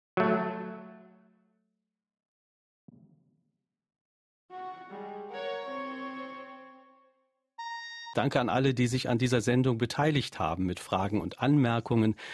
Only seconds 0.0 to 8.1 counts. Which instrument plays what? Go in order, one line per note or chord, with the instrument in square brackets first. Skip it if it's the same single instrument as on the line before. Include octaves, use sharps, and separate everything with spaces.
[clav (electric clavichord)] F#3 A3
[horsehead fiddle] F#4 F#5
G3 G#3
[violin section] A#4 C#5 [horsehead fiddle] F#5
[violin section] C4 [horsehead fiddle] C#5
[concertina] A#5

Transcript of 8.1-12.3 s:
Danke an alle, die sich an dieser Sendung beteiligt haben mit Fragen und Anmerkungen.